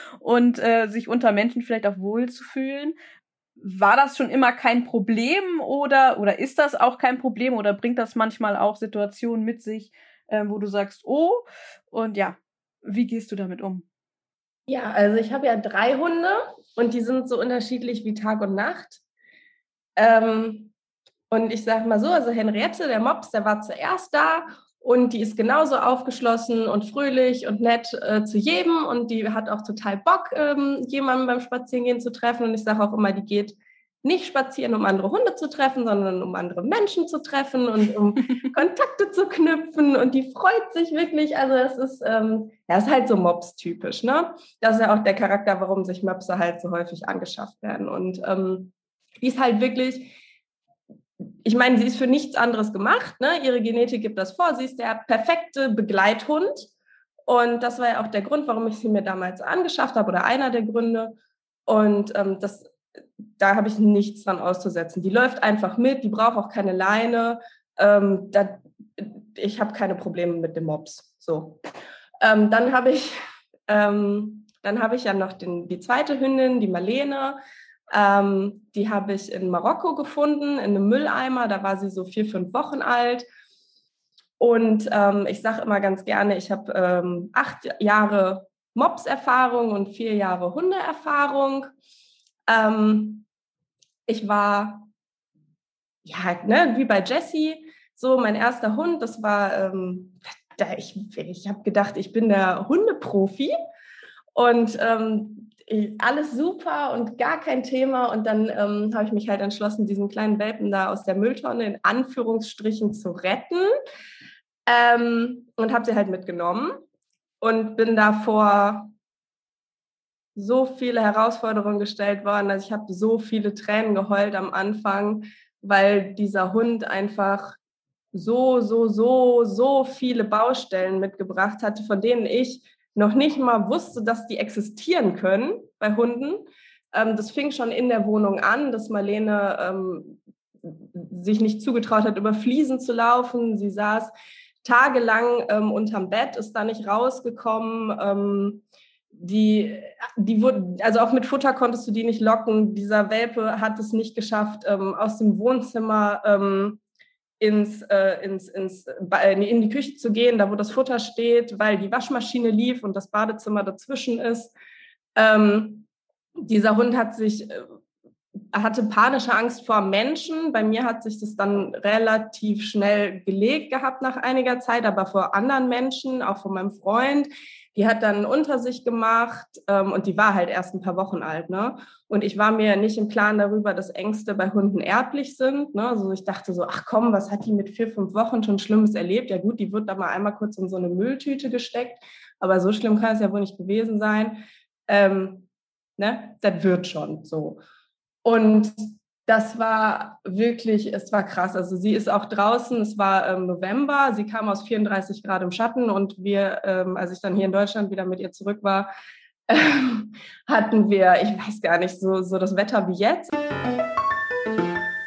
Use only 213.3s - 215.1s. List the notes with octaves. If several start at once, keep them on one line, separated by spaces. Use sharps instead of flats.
D4
F#1
B3
E5
C#6
A6
B4
A3
F3
A6